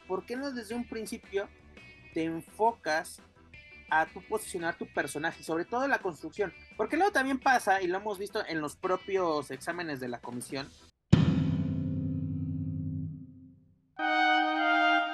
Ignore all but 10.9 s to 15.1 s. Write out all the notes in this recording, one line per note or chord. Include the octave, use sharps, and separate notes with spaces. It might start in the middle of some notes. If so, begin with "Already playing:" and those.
G#1 F#2 C3 B3
D#4 F#5 G5
F5